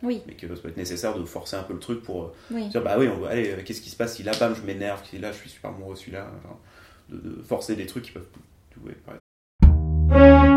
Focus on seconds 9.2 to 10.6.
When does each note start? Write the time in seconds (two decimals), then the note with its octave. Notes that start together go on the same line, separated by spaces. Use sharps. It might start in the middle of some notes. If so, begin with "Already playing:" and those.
9.62 D#2
10.13 C#4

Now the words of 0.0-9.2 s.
Oui. Mais que ça peut être nécessaire de forcer un peu le truc pour euh, dire, bah oui, on va, allez, qu'est-ce qui se passe si là, bam, je m'énerve, si là, je suis super amoureux, celui-là. de, forcer des trucs qui peuvent être